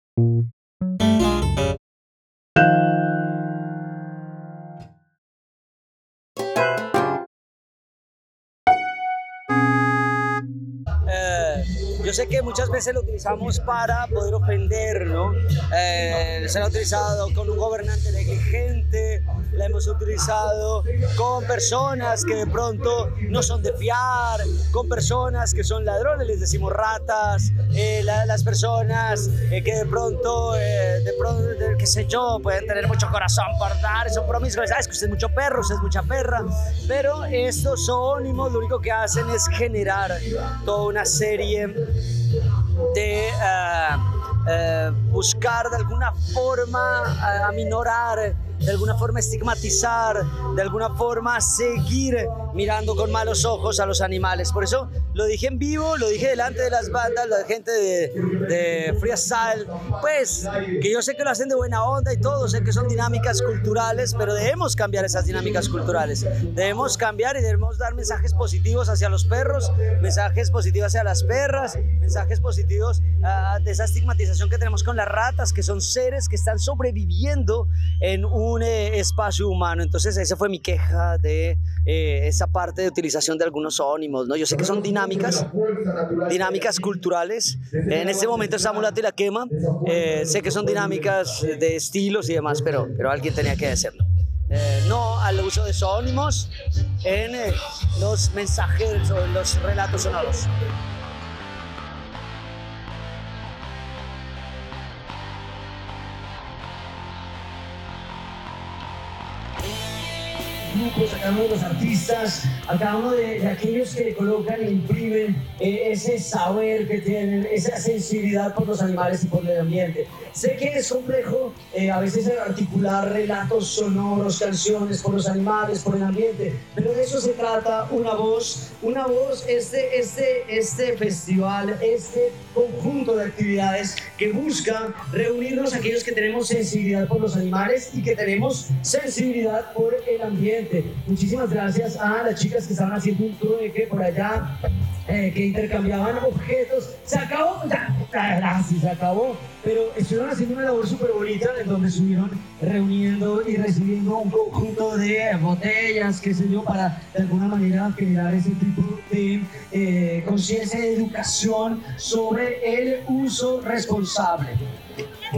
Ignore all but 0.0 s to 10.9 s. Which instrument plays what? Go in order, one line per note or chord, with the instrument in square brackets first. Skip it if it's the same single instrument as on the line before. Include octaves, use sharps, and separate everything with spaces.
[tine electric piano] A#2
[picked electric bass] F#3
[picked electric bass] G2 [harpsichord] G3 A3
[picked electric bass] B1 [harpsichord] G#3 D4 F4
[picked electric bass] C#2 F#2 [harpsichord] A4
[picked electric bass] G#1 F2 [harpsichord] C#3 G3
[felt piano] D#3 F3 F5 F#6 G6 E7
[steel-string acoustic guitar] G4 C#5
[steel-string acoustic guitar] B2 E5 [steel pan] B4 C5 G#5
[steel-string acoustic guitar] A3
[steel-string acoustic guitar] F#2 C#3 D4 [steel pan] F4 G4 G5
[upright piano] F#5
[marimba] B2 C4 C#4 [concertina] G#4